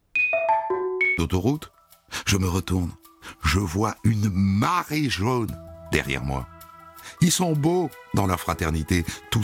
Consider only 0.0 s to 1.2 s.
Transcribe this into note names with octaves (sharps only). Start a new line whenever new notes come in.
D#7
E5
A5
F#4
C#7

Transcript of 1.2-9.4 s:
d'autoroute. Je me retourne. Je vois une marée jaune derrière moi. Ils sont beaux dans leur fraternité. Tous